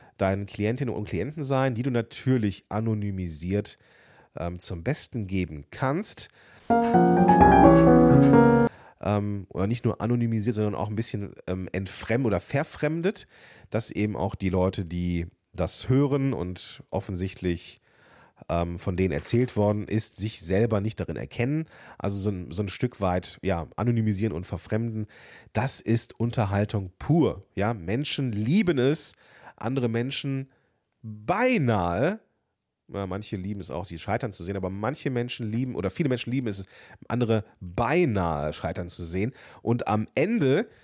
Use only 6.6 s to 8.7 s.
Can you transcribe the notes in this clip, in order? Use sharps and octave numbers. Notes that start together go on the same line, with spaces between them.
A#3 F5
F3 F#5
F#3 G5
G#5
C2 G#5
G5
E3 C#5
B3
C#3
A#3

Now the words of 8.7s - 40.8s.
Ähm, oder nicht nur anonymisiert, sondern auch ein bisschen ähm, entfremdet oder verfremdet, dass eben auch die Leute, die das hören und offensichtlich ähm, von denen erzählt worden ist, sich selber nicht darin erkennen, also so ein, so ein Stück weit ja anonymisieren und verfremden, das ist Unterhaltung pur. Ja, Menschen lieben es, andere Menschen beinahe manche lieben es auch, sie scheitern zu sehen, aber manche Menschen lieben oder viele Menschen lieben es, andere beinahe scheitern zu sehen. Und am Ende